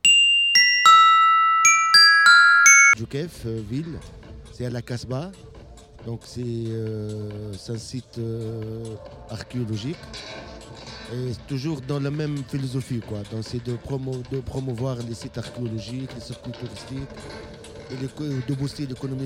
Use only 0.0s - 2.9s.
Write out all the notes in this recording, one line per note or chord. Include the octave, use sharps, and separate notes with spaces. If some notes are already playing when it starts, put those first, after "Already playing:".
F7
B6
E6
D7
G#6
F6
C#7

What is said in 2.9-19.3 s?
du Kef, euh, ville. C'est à la Casbah. Donc c'est euh, c'est un site euh, archéologique. Et toujours dans la même philosophie, quoi. Donc c'est de, promo- de promouvoir les sites archéologiques, les circuits touristiques, et de, de booster l'économie